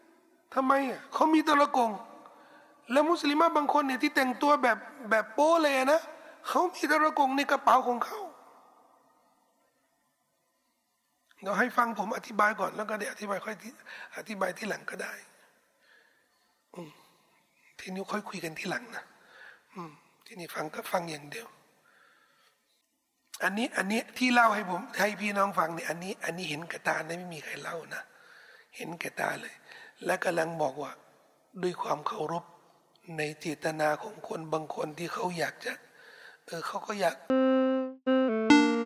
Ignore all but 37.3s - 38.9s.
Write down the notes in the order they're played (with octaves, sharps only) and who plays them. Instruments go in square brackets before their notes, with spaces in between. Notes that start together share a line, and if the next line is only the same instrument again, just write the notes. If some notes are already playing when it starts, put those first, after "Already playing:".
Already playing: [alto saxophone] C4
C4
A3
[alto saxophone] A#3 [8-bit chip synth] D4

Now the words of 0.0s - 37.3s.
ทำไมอะเขามีตะละกงแล้วมุสลิมบางคนเนี่ยที่แต่งตัวแบบแบบโป้เลยนะเขามีตะระกงในกระเป๋าของเขาเดี๋ยวให้ฟังผมอธิบายก่อนแล้วก็เดี๋ยวอธิบายค่อยอธิบายที่หลังก็ได้ทีนี้ค่อยคุยกันที่หลังนะทีนี้ฟังก็ฟังอย่างเดียวอันนี้อันนี้ที่เล่าให้ผมให้พี่น้องฟังเนี่ยอันนี้ อันนี้เห็นกระตาไม่มีใครเล่านะเห็นกระตาเลยและกำลังบอกว่าด้วยความเคารพในเจตนาของคนบางคนที่เขาอยากจะเออเขาก็อยาก